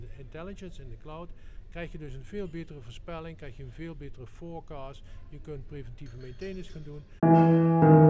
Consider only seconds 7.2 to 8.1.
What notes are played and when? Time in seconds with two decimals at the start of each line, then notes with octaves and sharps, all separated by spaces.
7.23 E3
7.82 D#3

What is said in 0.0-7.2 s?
intelligence in de cloud, krijg je dus een veel betere voorspelling, krijg je een veel betere forecast. Je kunt preventieve maintenance gaan doen.